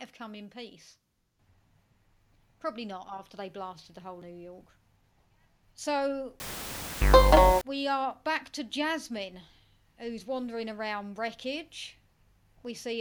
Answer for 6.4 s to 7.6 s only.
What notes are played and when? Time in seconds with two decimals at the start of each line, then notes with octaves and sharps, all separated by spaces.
7.02 G1
7.14 C5
7.32 D#3 F#3